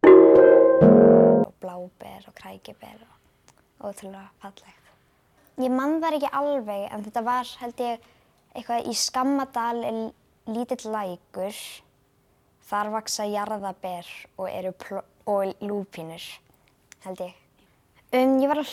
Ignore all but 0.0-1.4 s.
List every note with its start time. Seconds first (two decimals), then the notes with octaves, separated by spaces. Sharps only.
0.04 D#2 E4 F#4
0.35 C5
0.81 F#2 E3 G#3 A#3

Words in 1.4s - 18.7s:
og bláber og krækiber og ótrúlega fallegt. Ég mann það ekki alveg en þetta var held ég eitthvað í Skammadal er lítill lækur þar vaksa jarðaber og eru og lúpinur held ég. Um, ég var að